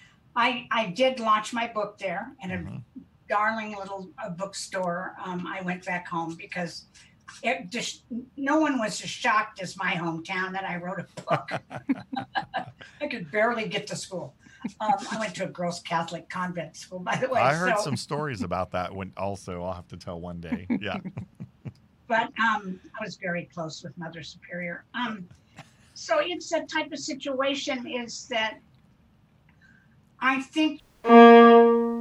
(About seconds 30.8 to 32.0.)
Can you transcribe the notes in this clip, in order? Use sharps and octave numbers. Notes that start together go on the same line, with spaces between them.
A#3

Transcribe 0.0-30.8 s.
I, I did launch my book there in a Mhm. darling little uh, bookstore. Um, I went back home because it just no one was as shocked as my hometown that I wrote a book. I could barely get to school. Um, I went to a girls' Catholic convent school, by the way. i heard so- some stories about that when also i'll have to tell one day yeah but um, I was very close with Mother Superior. Um, so it's that type of situation is that I think